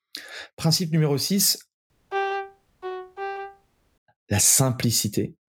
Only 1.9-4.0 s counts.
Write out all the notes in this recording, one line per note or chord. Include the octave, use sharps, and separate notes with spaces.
G4
F#4
G4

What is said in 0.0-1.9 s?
Principe numéro 6,